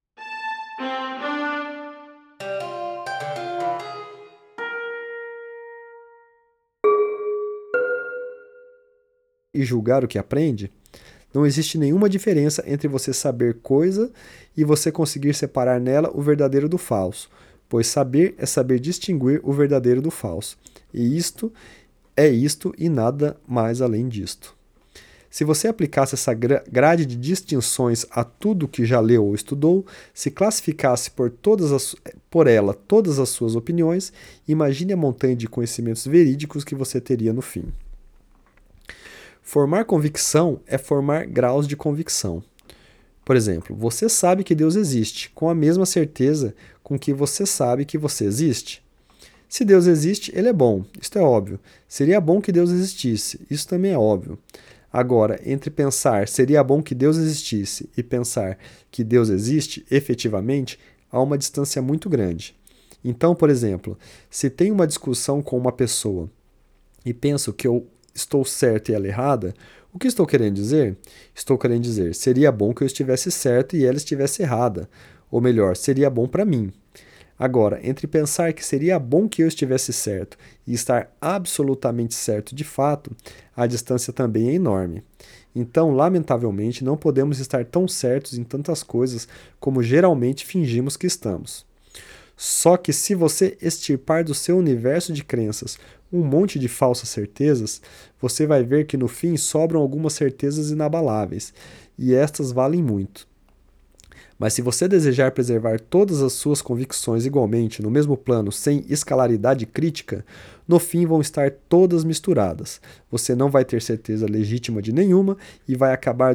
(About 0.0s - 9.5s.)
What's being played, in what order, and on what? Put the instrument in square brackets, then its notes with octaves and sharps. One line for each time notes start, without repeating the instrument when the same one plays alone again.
[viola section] A5
C4
D4
[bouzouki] G3
F4
G5
D3
F4
E3
G#4
[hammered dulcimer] A#4
[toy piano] G#4
B4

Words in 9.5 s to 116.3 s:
e julgar o que aprende? Não existe nenhuma diferença entre você saber coisa e você conseguir separar nela o verdadeiro do falso, pois saber é saber distinguir o verdadeiro do falso. E isto é isto e nada mais além disto. Se você aplicasse essa grade de distinções a tudo que já leu ou estudou, se classificasse por, todas as, por ela todas as suas opiniões, imagine a montanha de conhecimentos verídicos que você teria no fim. Formar convicção é formar graus de convicção. Por exemplo, você sabe que Deus existe, com a mesma certeza com que você sabe que você existe. Se Deus existe, ele é bom, isto é óbvio. Seria bom que Deus existisse, isso também é óbvio. Agora, entre pensar seria bom que Deus existisse e pensar que Deus existe efetivamente, há uma distância muito grande. Então, por exemplo, se tenho uma discussão com uma pessoa e penso que eu estou certo e ela errada, o que estou querendo dizer? Estou querendo dizer, seria bom que eu estivesse certo e ela estivesse errada. Ou melhor, seria bom para mim. Agora, entre pensar que seria bom que eu estivesse certo e estar absolutamente certo de fato, a distância também é enorme. Então, lamentavelmente, não podemos estar tão certos em tantas coisas como geralmente fingimos que estamos. Só que se você extirpar do seu universo de crenças um monte de falsas certezas, você vai ver que no fim sobram algumas certezas inabaláveis, e estas valem muito. Mas se você desejar preservar todas as suas convicções igualmente no mesmo plano, sem escalaridade crítica, no fim vão estar todas misturadas. Você não vai ter certeza legítima de nenhuma e vai acabar